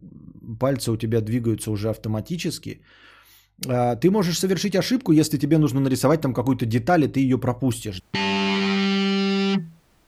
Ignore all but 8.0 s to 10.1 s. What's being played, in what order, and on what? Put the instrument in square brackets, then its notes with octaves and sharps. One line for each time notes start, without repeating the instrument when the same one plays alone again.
[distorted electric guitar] G3 A5